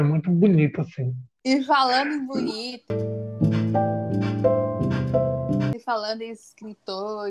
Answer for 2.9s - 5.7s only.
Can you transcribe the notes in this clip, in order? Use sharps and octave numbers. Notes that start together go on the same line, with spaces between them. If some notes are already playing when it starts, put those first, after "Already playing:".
Already playing: A2 G3 E4 A4 D5
A2 E3 A3
D5 G5
A2 G3 D4
C5 E5
E2 C3 G3 C4 E4
C5 E5
C3 G3 D4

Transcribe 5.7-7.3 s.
e falando em escritor